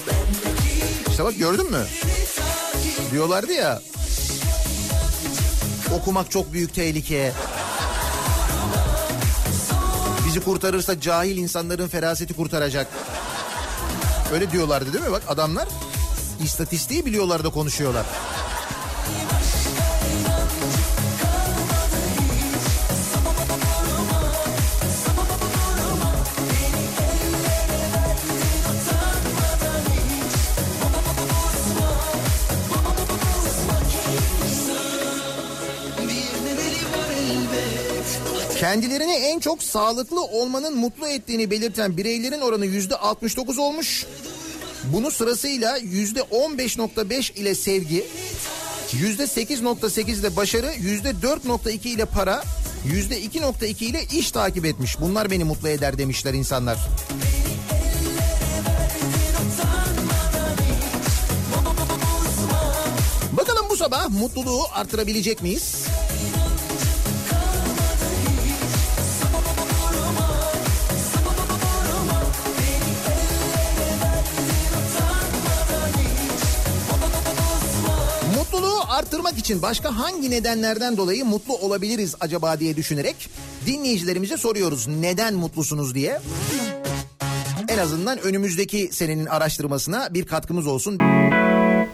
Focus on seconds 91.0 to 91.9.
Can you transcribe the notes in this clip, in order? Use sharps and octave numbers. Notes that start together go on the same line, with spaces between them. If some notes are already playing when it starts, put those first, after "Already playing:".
Already playing: C#3 F#3 A3 E4 G#4
F#3 A3 E4 B4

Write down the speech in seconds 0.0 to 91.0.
İşte bak gördün mü? Diyorlardı ya okumak çok büyük tehlike. Bizi kurtarırsa cahil insanların feraseti kurtaracak. Öyle diyorlardı değil mi? Bak adamlar istatistiği biliyorlar da konuşuyorlar. Kendilerini en çok sağlıklı olmanın mutlu ettiğini belirten bireylerin oranı yüzde 69 olmuş. Bunu sırasıyla yüzde 15.5 ile sevgi, yüzde 8.8 ile başarı, yüzde 4.2 ile para, yüzde 2.2 ile iş takip etmiş. Bunlar beni mutlu eder demişler insanlar. Bakalım bu sabah mutluluğu artırabilecek miyiz? Arttırmak için başka hangi nedenlerden dolayı mutlu olabiliriz acaba diye düşünerek dinleyicilerimize soruyoruz. Neden mutlusunuz diye. Azından önümüzdeki senenin araştırmasına bir katkımız olsun.